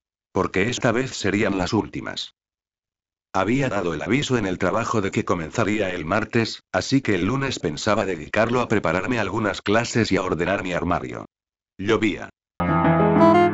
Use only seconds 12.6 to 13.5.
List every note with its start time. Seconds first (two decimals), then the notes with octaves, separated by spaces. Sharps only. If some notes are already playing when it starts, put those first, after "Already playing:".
Already playing: F2
12.69 E3
12.84 E3
13.00 G#3
13.16 G#2 E4
13.34 F4